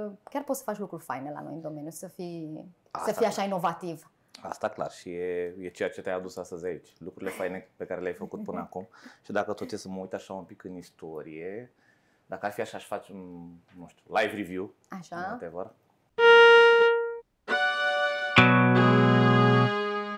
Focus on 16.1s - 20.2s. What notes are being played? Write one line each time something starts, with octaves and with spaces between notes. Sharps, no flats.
A#4
D5 F#5
B2 F#3
G#3 G#4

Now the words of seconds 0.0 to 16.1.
chiar poți să faci lucruri faine la noi în domeniu, să fii, Asta să fii așa inovativ. Asta clar și e, e ceea ce te-ai adus astăzi aici. Lucrurile faine pe care le-ai făcut până acum. Și dacă tot e să mă uit așa un pic în istorie, dacă ar fi așa, aș face un, nu știu, live review. Așa. Whatever.